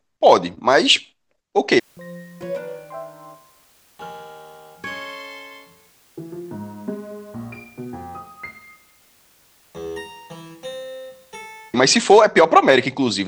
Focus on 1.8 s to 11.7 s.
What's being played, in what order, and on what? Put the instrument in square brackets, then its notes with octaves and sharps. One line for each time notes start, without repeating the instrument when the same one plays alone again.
[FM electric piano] F3 C5 A#6
[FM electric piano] F3 F4 [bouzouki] B4 C#5
[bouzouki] D#3 D4 [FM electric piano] B4 F#6
[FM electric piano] E5 G5 C6
[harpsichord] D#2 D#3 [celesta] G#5 F6
[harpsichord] C#4 D#5 [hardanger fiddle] A4 C6 [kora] C#5
[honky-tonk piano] E3
F3
G#2
G#3
A#1
D7
B2
F2
D#6
C7
[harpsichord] E2
A#5
E3
C4
A4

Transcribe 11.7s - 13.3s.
Mas se for, é pior para o América, inclusive.